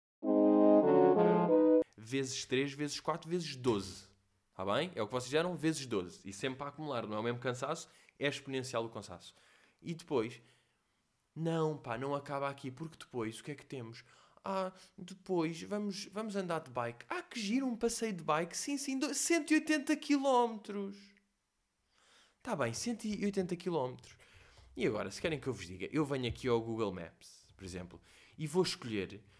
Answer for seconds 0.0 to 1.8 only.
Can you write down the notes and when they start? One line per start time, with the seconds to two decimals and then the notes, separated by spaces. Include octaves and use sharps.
0.24 G#3 C4 D#4
0.83 D3 F3 F#3 C#4 F#4 A4
1.15 A2 F3 G#3
1.48 D#4 B4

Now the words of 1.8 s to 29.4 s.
vezes 3 vezes 4 vezes 12. Está bem? É o que vocês fizeram vezes 12. E sempre para acumular, não é o mesmo cansaço, é exponencial o cansaço. E depois, não, pá, não acaba aqui, porque depois o que é que temos? Ah, depois vamos, vamos andar de bike. Ah, que giro um passeio de bike. Sim, sim, 180 km. Está bem, 180 km. E agora, se querem que eu vos diga, eu venho aqui ao Google Maps, por exemplo, e vou escolher